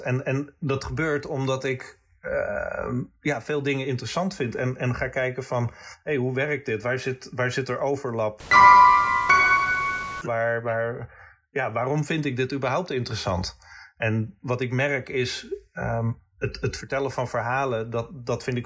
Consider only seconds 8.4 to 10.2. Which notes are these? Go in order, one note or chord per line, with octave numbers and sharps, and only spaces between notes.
B5 C6 D6 F6 B6
C#6 F#6 C#7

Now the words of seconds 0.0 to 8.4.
En, en dat gebeurt omdat ik uh, ja, veel dingen interessant vind. En, en ga kijken van, hey, hoe werkt dit? Waar zit, waar zit er overlap?